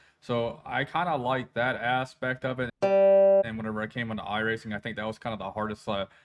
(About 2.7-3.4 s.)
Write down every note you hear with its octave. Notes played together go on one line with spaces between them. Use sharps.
G3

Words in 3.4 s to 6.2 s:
And whenever I came into iRacing, I think that was kind of the hardest uh,